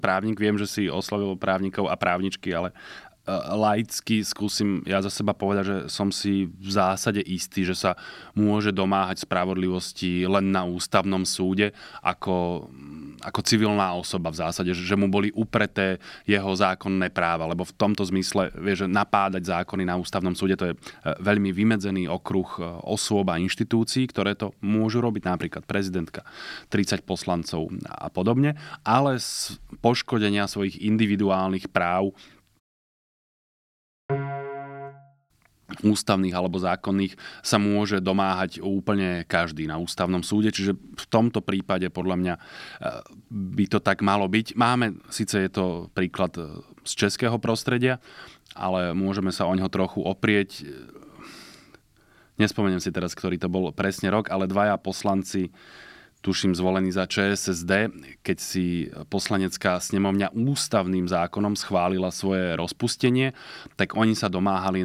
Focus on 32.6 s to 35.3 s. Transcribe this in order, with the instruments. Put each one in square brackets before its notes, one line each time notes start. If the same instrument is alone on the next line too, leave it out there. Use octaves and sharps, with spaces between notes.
[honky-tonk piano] C#3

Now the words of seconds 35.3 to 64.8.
ústavných alebo zákonných sa môže domáhať úplne každý na ústavnom súde, čiže v tomto prípade podľa mňa e, by to tak malo byť. Máme, síce je to príklad e, z českého prostredia, ale môžeme sa o ňo trochu oprieť. Nespomeniem si teraz, ktorý to bol presne rok, ale dvaja poslanci tuším zvolený za ČSSD, keď si poslanecká snemovňa ústavným zákonom schválila svoje rozpustenie, tak oni sa domáhali